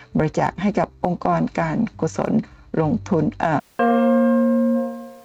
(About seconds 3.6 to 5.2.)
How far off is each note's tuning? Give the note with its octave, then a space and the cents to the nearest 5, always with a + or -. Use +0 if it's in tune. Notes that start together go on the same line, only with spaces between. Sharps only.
A#3 +10 C5 +35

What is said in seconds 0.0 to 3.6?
บริจาคให้กับองค์กรการกุศลลงทุน